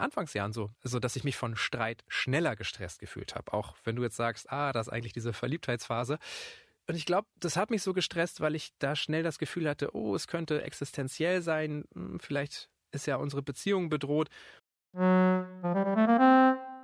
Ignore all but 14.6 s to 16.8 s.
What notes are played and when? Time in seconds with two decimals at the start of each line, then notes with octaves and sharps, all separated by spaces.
14.96 F#3
15.63 F3
15.74 G3
15.84 G3
15.95 A3
16.07 A#3
16.19 C4